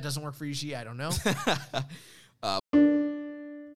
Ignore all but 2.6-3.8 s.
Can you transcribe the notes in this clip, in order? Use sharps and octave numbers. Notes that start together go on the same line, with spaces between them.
D4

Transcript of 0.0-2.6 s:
doesn't work for Ishii, I don't know. Uh,